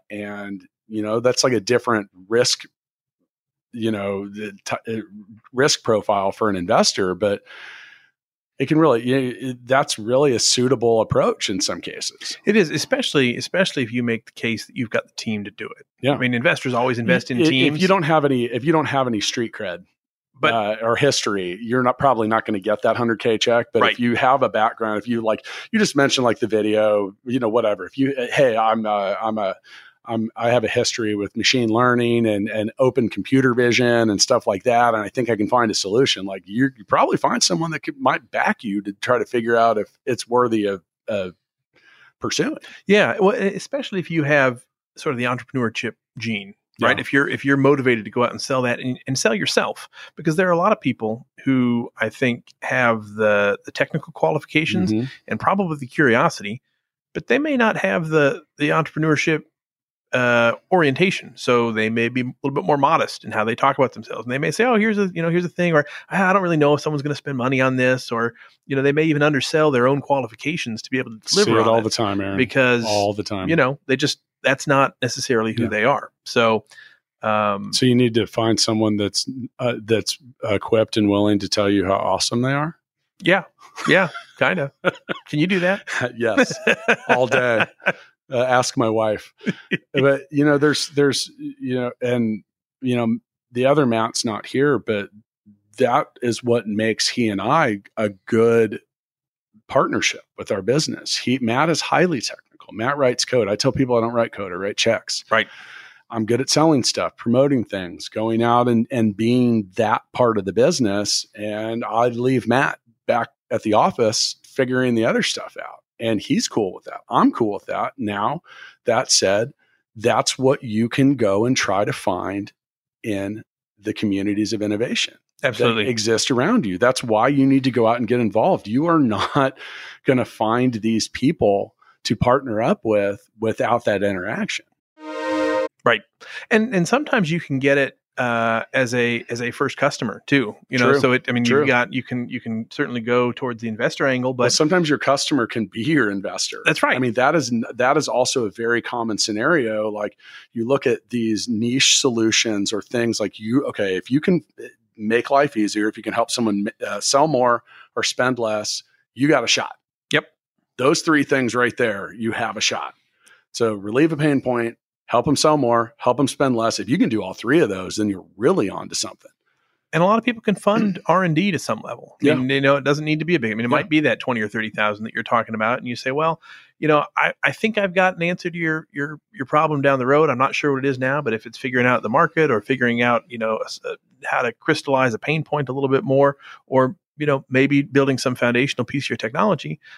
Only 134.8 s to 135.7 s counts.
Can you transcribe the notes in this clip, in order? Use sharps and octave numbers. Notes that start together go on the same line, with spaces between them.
D#4 A#4 C5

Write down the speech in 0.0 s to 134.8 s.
And you know that's like a different risk you know the t- uh, risk profile for an investor but it can really you know, it, that's really a suitable approach in some cases it is especially especially if you make the case that you've got the team to do it yeah i mean investors always invest in teams if you don't have any if you don't have any street cred but uh, or history, you're not probably not going to get that 100k check. But right. if you have a background, if you like, you just mentioned like the video, you know, whatever. If you, hey, I'm, uh, I'm a, I'm, I have a history with machine learning and, and open computer vision and stuff like that. And I think I can find a solution. Like you, you probably find someone that could, might back you to try to figure out if it's worthy of, of pursuing. Yeah. Well, especially if you have sort of the entrepreneurship gene, right? Yeah. If you're, if you're motivated to go out and sell that and, and sell yourself, because there are a lot of people who I think have the, the technical qualifications mm-hmm. and probably the curiosity, but they may not have the, the entrepreneurship uh, orientation. So they may be a little bit more modest in how they talk about themselves. And they may say, "Oh, here's a you know here's a thing," or "I don't really know if someone's going to spend money on this," or you know they may even undersell their own qualifications to be able to deliver it all it the time, Aaron. because all the time. you know they just that's not necessarily who Yeah. they are. So. Um, so you need to find someone that's uh, that's equipped and willing to tell you how awesome they are. yeah, yeah, kind of. Can you do that? yes, all day. Uh, ask my wife. but you know, there's there's you know, and you know, the other Matt's not here, but that is what makes he and I a good partnership with our business. He Matt is highly technical. Matt writes code. I tell people I don't write code. I write checks. Right. I'm good at selling stuff, promoting things, going out and, and being that part of the business. And I'd leave Matt back at the office figuring the other stuff out. And he's cool with that. I'm cool with that. Now, that said, that's what you can go and try to find in the communities of innovation that exist around you. That's why you need to go out and get involved. You are not going to find these people to partner up with without that interaction.